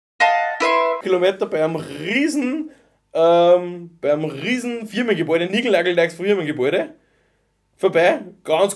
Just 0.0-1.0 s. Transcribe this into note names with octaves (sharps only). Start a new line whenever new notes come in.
D#5 F5 F#5 A5
E4 B4 E5 C6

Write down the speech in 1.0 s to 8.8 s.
Kilometer bei einem riesen, ähm, bei einem riesen Firmengebäude, Nigelnageldeichs Firmengebäude, vorbei, ganz